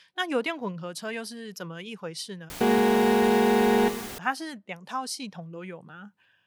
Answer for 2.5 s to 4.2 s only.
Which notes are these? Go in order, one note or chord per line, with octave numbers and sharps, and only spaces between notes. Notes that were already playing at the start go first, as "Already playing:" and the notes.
G#3 A#3 F#4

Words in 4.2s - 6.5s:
它是两套系统都有吗